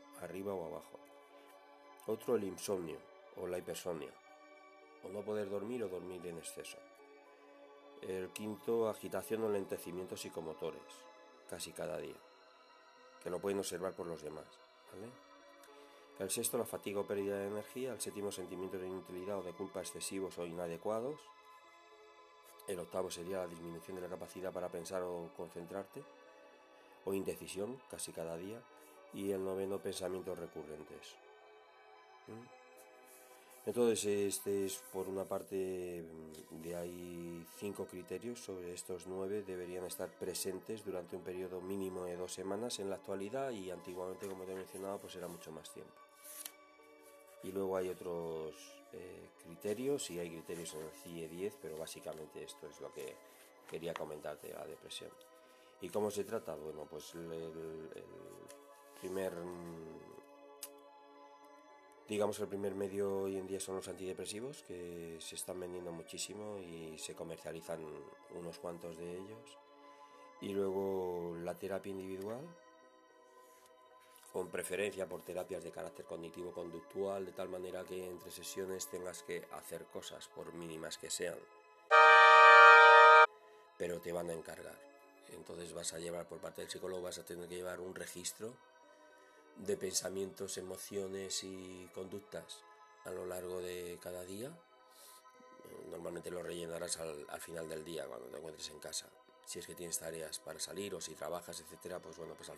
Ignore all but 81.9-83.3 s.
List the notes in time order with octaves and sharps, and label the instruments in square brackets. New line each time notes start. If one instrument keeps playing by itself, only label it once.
[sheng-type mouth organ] A#4 D5 D#5 G5